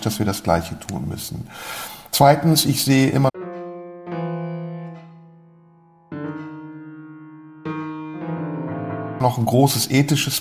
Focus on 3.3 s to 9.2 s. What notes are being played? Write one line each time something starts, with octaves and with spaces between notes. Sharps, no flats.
F#3
F3
F3
E3
D3
D#3
D#3
F3
E3
D#3
D3
C3
A2
A#2
A2